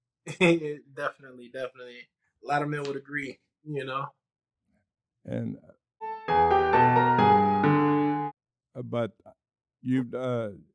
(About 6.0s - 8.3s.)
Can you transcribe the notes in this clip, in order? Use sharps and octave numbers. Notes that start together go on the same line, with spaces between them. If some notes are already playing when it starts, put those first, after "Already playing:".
Already playing: A4 A5
E2 G#4 G#5
G4 G5
B2 A4 A5
A#4 A#5
G2 G#4 G#5
D3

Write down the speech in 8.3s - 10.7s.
uh, but you've uh,